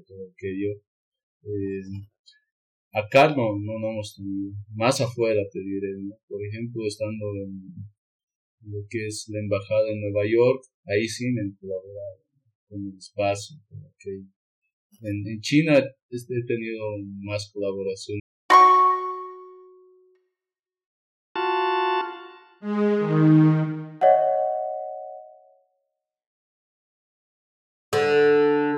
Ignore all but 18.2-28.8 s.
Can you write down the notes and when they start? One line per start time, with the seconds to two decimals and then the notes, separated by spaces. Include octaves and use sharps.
18.50 F#4 C6 C#6
21.36 F4 F#4 A5
22.60 G#3
22.97 D#3
24.01 C#5 D#5 E5 F#5
27.93 D3